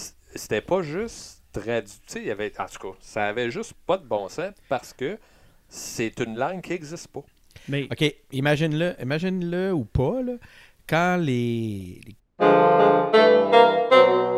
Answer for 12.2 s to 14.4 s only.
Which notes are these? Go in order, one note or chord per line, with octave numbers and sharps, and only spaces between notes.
G2 D3 F3 G#3
G#3
G2 E3 A3
A#3
B2 F#3 C4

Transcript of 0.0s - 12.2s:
c'était pas juste traduit, tu sais, il y avait, en tout cas, ça avait juste pas de bon sens parce que c'est une langue qui n'existe pas. Mais OK, imagine-le, imagine-le ou pas, là, quand les,